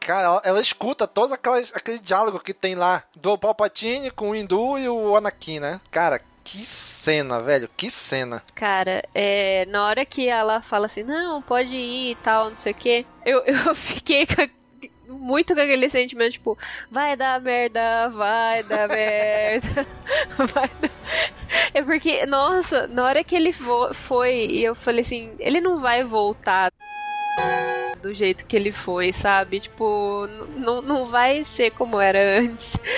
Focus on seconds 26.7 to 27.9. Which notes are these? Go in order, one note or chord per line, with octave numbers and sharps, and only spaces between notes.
G#5
F#4 B4 G5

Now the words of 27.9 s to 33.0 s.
do jeito que ele foi, sabe? Tipo, não vai ser como era antes.